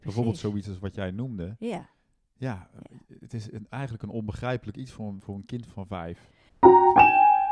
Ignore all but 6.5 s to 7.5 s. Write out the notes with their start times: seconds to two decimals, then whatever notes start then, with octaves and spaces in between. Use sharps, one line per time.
6.63 F#4 G5 A#5
6.96 G5 G#5 E7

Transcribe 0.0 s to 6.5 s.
Bijvoorbeeld zoiets als wat jij noemde. Ja. Ja, het is een, eigenlijk een onbegrijpelijk iets voor, een- voor een kind van vijf.